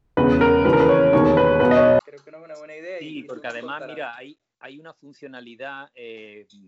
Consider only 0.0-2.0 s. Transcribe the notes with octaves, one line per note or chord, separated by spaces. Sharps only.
E1 E2 C#3 B4
A#4
D#2 C#3 E3 B4
A#4
B4
C#5
E1 D#2 D#3 C#5
B4
B1 B2 B4
D#5
C#5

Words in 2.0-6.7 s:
Creo que no es una buena idea. Sí, porque además, mira, hay, hay una funcionalidad eh,